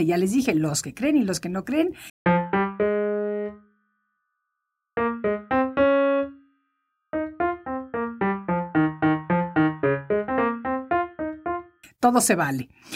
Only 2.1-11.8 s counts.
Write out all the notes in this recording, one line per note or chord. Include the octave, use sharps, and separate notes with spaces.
F3
G3
G#3
A#3
G#3
C4
C#4
D#4
F4
C4
A#3
G3
F3
D#3
D#3
F3
D#3
C#3
G#3
C4
A#3
C4
F4
D#4
F4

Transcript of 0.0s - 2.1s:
Ya les dije, los que creen y los que no creen,